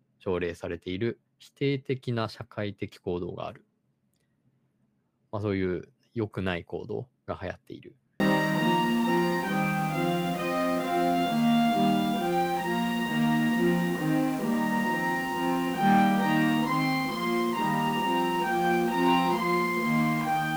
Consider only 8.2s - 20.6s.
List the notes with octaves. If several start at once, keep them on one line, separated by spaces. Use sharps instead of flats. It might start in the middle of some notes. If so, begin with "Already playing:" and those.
Already playing: D#3 G3 C4 A#5
F3 A#3 A#5
F3 C4 A#5
D#3 G3 C4 G5
F3 C4 F5
F3 C4 D#5
F3 C4 F5
D#3 A#3
D#3 G3 A#3
F3 C4 G5
F3 A#3 A#5
D#3 A#3
F3 C4
D#3 C4
D#3 G3 A#3 A#5
F3 C4
F3 C4
D#3 G3 A#3 G5
D#3 A#3 A#5
D#3 C4 C6
F3 A#3 C6
D#3 G3 A#3 A#5
F3 C4
F3 A#3 G5
F3 C4 A#5
F3 A#3 C6
D#3 A#3
D#3 G5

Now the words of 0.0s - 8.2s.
奨励されている否定的な社会的行動がある。まあ、そういう良くない行動が流行っている